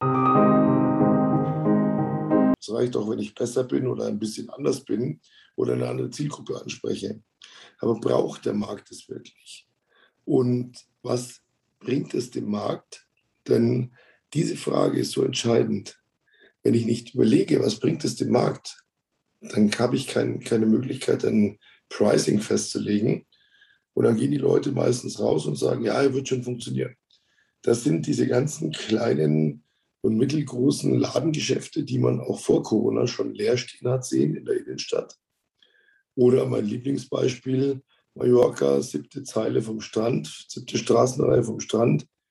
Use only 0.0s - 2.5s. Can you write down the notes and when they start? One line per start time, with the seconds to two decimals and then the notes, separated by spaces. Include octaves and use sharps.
0.01 C3 D#6
0.14 D6
0.26 D#6
0.35 D#3 G#3 C4 D#4
0.67 C3
1.00 D#3 G#3 C4 D#4
1.33 D#3
1.65 G#3 C4 D#4
1.98 D#3
2.30 G#3 C4 D#4